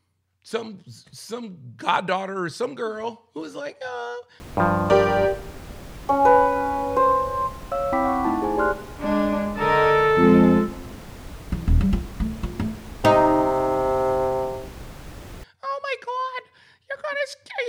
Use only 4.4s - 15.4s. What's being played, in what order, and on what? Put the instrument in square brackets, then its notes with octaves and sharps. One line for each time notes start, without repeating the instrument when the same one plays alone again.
[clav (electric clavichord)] G2 F3
[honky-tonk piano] G4 A#4 D5
[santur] C#4
B4
C5
[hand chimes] C#5 F5 E6
C4 E4 G5 B5 D6 B6
F#5 C#6
A3 D#4 E4 A5
G#4 C5 G#5
G4 D5 C6 F6 F#6
[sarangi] G#3 [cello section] D4
[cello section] D3 A#4 D#5 [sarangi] A4
[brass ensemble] F2 [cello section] G#3
[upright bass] E3
D#1
G3
F4
A3
F4
A3
[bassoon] C3 [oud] D#4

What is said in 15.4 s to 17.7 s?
oh my god, you're gonna